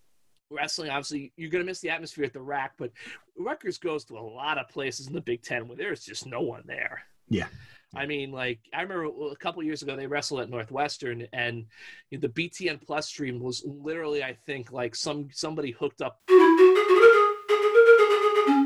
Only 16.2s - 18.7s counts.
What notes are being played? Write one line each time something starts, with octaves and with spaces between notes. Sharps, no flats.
F#4
E4
F#4
G#4
F#4
G#4
A#4
G#4
G#4
G#4
A#4
A#4
G#4
G#4
G#4
G#4
C#4